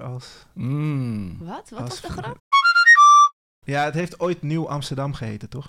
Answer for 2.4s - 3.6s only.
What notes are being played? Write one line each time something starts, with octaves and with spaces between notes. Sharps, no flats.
C#6
F6
F6
A#6
D6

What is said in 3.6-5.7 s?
Ja, het heeft ooit Nieuw Amsterdam geheten, toch?